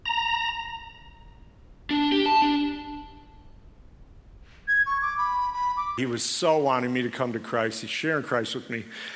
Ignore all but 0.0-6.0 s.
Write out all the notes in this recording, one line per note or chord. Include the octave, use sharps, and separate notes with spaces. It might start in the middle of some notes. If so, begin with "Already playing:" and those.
A#5
D4
G4
A5
D4
G#6
C#6
D6
B5
B5
D6